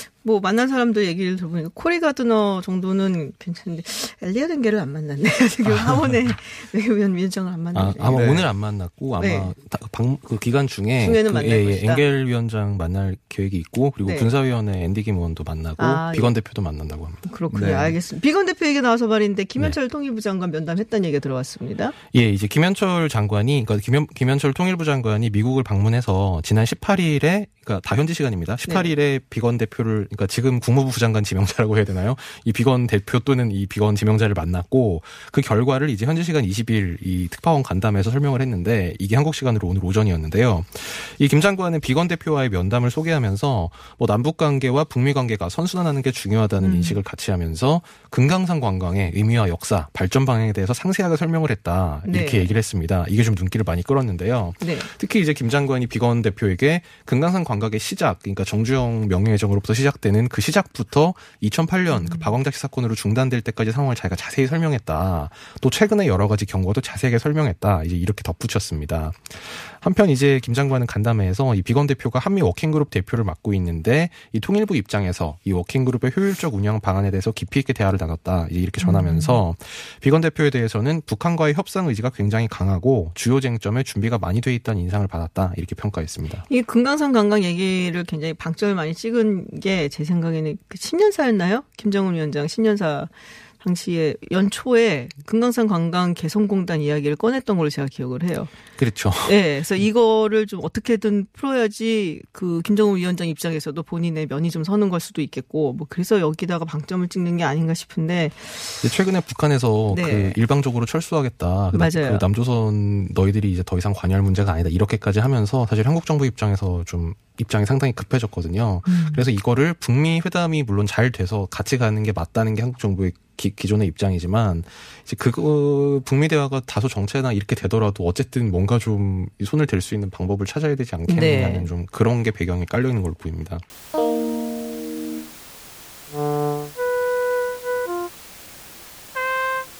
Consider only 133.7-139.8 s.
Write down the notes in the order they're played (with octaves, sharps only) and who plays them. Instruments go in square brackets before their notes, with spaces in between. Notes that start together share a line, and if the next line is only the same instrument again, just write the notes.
[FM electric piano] A#3 D#4
[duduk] D3
B4
B4
F4
[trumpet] C5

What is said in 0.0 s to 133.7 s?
뭐 만난 사람들 얘기를 들어보니까 코리 가드너 정도는 괜찮은데 엘리아 덴게를 안 만났네요. 지금 하원의 외교위원 위원장을 안 아, 만났네요. 아마 네. 오늘 안 만났고 아마 네. 다- 방, 그 기간 중에 중에는 그, 만날 예, 예. 엥겔 위원장 만날 계획이 있고 그리고 네. 군사위원회 앤디 김원도 만나고 아, 비건 대표도 만난다고 합니다. 그렇군요. 네. 알겠습니다. 비건 대표 얘기 나와서 말인데 김현철 통일부 장관 면담했다는 얘기가 들어왔습니다. 예, 이제 김현철 장관이 그러니까 김현, 김현철 통일부 장관이 미국을 방문해서 지난 18일에 그러니까 다 현지 시간입니다. 18일에 비건 대표를 그러니까 지금 국무부 부장관 지명자라고 해야 되나요? 이 비건 대표 또는 이 비건 지명자를 만났고 그 결과를 이제 현지 시간 20일 이 특파원 간담회에서 설명을 했는데 이게 한국 시간으로 오늘 오전이었는데요. 이 김 장관은 비건 대표와의 면담을 소개하면서 뭐 남북 관계와 북미 관계가 선순환하는 게 중요하다는 인식을 같이 하면서 금강산 관광의 의미와 역사, 발전 방향에 대해서 상세하게 설명을 했다. 이렇게 네. 얘기를 했습니다. 이게 좀 눈길을 많이 끌었는데요. 네. 특히 이제 김 장관이 비건 대표에게 금강산 관광의 시작, 그러니까 정주영 명예회장으로부터 시작 되는 그 시작부터 2008년 그 박광자 씨 사건으로 중단될 때까지 상황을 자기가 자세히 설명했다. 또 최근에 여러 가지 경고도 자세하게 설명했다. 이제 이렇게 덧붙였습니다. 한편 이제 김 장관은 간담회에서 이 비건 대표가 한미 워킹그룹 대표를 맡고 있는데 이 통일부 입장에서 이 워킹그룹의 효율적 운영 방안에 대해서 깊이 있게 대화를 나눴다. 이렇게 전하면서 비건 대표에 대해서는 북한과의 협상 의지가 굉장히 강하고 주요 쟁점에 준비가 많이 돼 있다는 인상을 받았다. 이렇게 평가했습니다. 이 금강산 관광 얘기를 굉장히 방점을 많이 찍은 게제 생각에는 그 신년사였나요? 김정은 위원장 신년사 당시에 연초에 금강산 관광 개성공단 이야기를 꺼냈던 걸로 제가 기억을 해요. 그렇죠. 네, 그래서 이거를 좀 어떻게든 풀어야지 그 김정은 위원장 입장에서도 본인의 면이 좀 서는 걸 수도 있겠고 뭐 그래서 여기다가 방점을 찍는 게 아닌가 싶은데 최근에 북한에서 네. 그 일방적으로 철수하겠다. 그 맞아요. 그 남조선 너희들이 이제 더 이상 관여할 문제가 아니다. 이렇게까지 하면서 사실 한국 정부 입장에서 좀 입장이 상당히 급해졌거든요. 음. 그래서 이거를 북미 회담이 물론 잘 돼서 같이 가는 게 맞다는 게 한국 정부의 기, 기존의 입장이지만 이제 그거 북미 대화가 다소 정체나 이렇게 되더라도 어쨌든 뭔가 좀이 손을 댈 수 있는 방법을 찾아야 되지 않겠느냐는 네. 좀 그런 게 배경에 깔려 있는 걸로 보입니다.